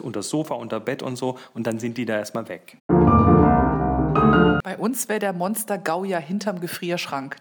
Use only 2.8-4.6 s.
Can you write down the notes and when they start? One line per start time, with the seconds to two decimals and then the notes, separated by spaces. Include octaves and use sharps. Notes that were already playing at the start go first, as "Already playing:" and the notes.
2.89 D#2 D3 F3 A#3
3.07 F1 D6
3.25 D#2 D3 F3 A#3
3.43 C2
3.61 C3 D#3
3.79 C2
3.98 C3 D#3
4.15 D2 D#6
4.33 D3 F3 F6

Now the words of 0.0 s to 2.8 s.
unter Sofa, unter Bett und so und dann sind die da erstmal weg.